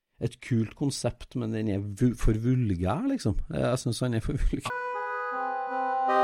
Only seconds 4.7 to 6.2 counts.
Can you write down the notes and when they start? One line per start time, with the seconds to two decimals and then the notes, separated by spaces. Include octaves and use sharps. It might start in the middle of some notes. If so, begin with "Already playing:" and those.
Already playing: B4
4.94 G#4
5.32 C4
5.70 C4
6.08 G4 D#5